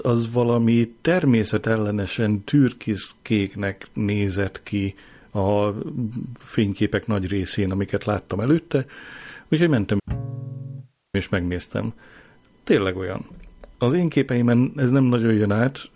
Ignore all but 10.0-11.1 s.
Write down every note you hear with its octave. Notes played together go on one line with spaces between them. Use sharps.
A#2 C#3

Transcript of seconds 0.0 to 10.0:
az valami természetellenesen türkiszkéknek nézett ki a fényképek nagy részén, amiket láttam előtte, úgyhogy mentem